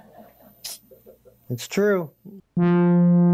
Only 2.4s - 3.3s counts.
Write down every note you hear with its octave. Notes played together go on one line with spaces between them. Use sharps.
F3